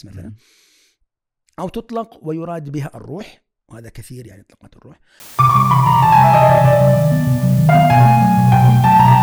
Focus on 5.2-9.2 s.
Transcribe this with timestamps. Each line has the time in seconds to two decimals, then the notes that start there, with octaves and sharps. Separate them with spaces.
5.39 C3 D6
5.49 C#6
5.55 G3
5.70 E3 B5
5.86 C3 A#5
6.02 C3 A5
6.12 G#5
6.18 G3
6.23 E5
6.33 E3 D#5
6.49 C3 D5
6.64 C3 D5
6.80 F#3
6.96 D#3
7.11 B3
7.27 C3
7.43 F#3
7.58 D#3
7.69 F5
7.74 B3
7.90 B2 G#5
8.05 A3
8.21 F#3
8.37 B2
8.52 B2 G5
8.68 A3
8.84 F#3 A5
8.99 B2 A#5